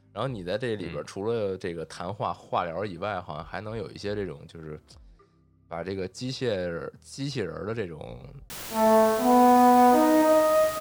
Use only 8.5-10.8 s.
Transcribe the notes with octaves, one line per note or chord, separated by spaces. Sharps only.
A3
B3
D#4
D#5